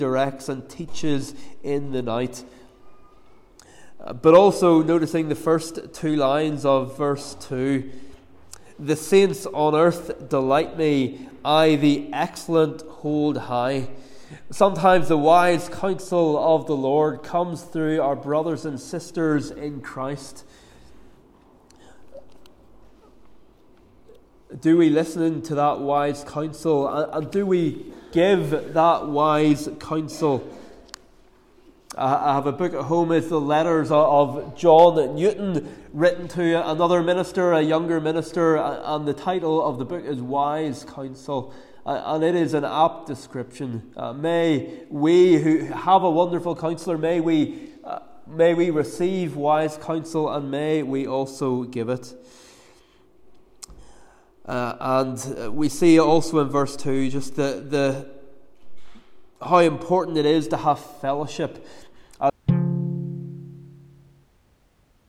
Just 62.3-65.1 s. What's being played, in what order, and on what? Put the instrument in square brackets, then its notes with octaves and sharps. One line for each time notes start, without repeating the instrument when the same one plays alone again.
[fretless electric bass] C#3 F3